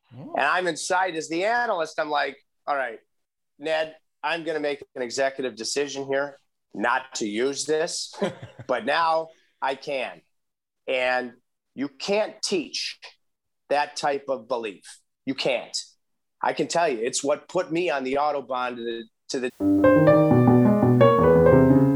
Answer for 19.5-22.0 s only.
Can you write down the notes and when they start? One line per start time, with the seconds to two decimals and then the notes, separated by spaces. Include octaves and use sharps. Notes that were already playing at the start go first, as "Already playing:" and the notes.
19.60 G2
19.78 G2
19.84 C5
19.96 D#3
20.07 D5
20.13 D#3
20.31 B2
20.47 B2
20.65 G#3
20.83 B2
21.01 A#3 C#5
21.18 E2
21.23 B4
21.35 E2
21.46 C5
21.52 C3
21.70 C#3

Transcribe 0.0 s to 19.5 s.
Oh. And I'm inside as the analyst. I'm like, all right, Ned, I'm going to make an executive decision here not to use this, but now I can. And you can't teach that type of belief. You can't. I can tell you, it's what put me on the autobahn to the, to the